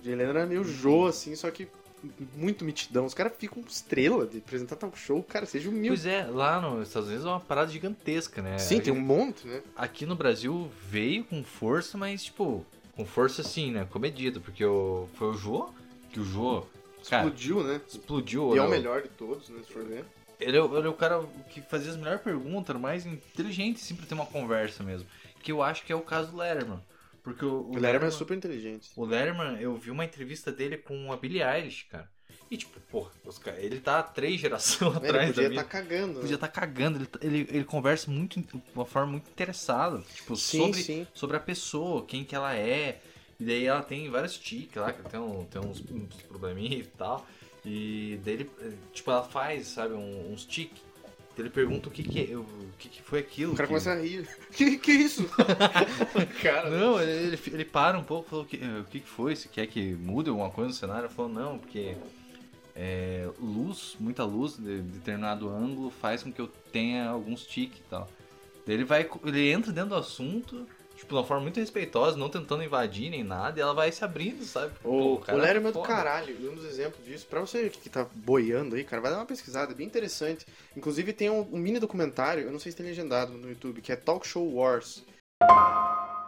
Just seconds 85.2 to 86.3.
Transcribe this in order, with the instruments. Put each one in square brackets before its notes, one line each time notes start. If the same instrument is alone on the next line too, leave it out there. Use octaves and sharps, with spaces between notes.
[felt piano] F5
C6
D#6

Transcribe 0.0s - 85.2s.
O Jay Leno era meio Jô, assim, só que muito mitidão. Os caras ficam estrela de apresentar talk show, cara, seja humilde. Pois é, lá nos Estados Unidos é uma parada gigantesca, né? Sim, tem um monte, né? Aqui no Brasil veio com força, mas, tipo, com força assim, né? Comedido, porque o, foi o Jô, que o Jô, cara, Explodiu, né? explodiu. E é né? o melhor de todos, né, se for ver. Ele é, o- ele é o cara que fazia as melhores perguntas, era o mais inteligente, sempre ter uma conversa mesmo. Que eu acho que é o caso do Letterman. Porque o, O Letterman é super inteligente. O Letterman, eu vi uma entrevista dele com a Billie Eilish, cara. E tipo, porra, os cara- ele tá três gerações Ele atrás podia da estar minha. cagando. né? Podia estar cagando, ele, tá- ele, ele conversa muito, de uma forma muito interessada. Tipo, Sim, sobre, sim. sobre a pessoa, quem que ela é. E daí ela tem vários tiques lá, que tem, um, tem uns, uns probleminhas e tal. E daí ele, eh, tipo, ela faz, sabe, um- uns tiques. Então ele pergunta o que que, é- o que, que foi aquilo. O cara que- começa a rir. Que que é isso? cara, Não, ele, ele, para um pouco e falou que, eh, o que, que foi, se quer que mude alguma coisa no cenário. Ele falou, não, porque é, luz, muita luz de determinado ângulo faz com que eu tenha alguns tiques e tal. Daí ele vai, ele entra dentro do assunto, tipo, de uma forma muito respeitosa, não tentando invadir nem nada, e ela vai se abrindo, sabe? O, Pô, cara o Letterman é do foda. caralho, e um dos exemplos disso, pra você que tá boiando aí, cara, vai dar uma pesquisada, é bem interessante. Inclusive tem um, um mini documentário, eu não sei se tem legendado no YouTube, que é Talk Show Wars.